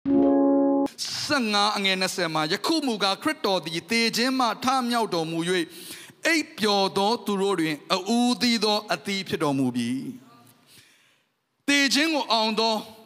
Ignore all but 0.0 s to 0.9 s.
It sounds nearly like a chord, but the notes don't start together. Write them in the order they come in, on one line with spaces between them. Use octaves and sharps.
C#4 F4 A3 G#4 C#5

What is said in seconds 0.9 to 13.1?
15အငယ်20မှာယခုမူကားခရစ်တော်သည်တေခြင်းမှထမြောက်တော်မူ၍ အိပ်ပျော်သောသူတို့တွင်အဦးသီးသောအသီးဖြစ်တော်မူပြီတေခြင်းကိုအောင်သော